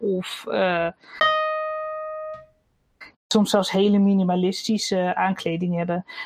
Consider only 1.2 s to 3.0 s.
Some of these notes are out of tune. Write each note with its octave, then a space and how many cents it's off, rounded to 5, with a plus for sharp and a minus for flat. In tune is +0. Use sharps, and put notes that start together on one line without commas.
D#5 +0